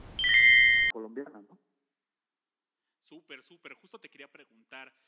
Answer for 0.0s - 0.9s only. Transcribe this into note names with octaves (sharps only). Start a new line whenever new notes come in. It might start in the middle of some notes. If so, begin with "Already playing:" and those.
G7
B6
A#6
C7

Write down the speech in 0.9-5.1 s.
colombiana, ¿no? Súper, súper. Justo te quería preguntar,